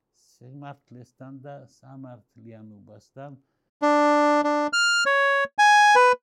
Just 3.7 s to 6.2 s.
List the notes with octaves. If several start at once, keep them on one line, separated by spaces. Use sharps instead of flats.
D4
D4
F6
C#5
G#5
B4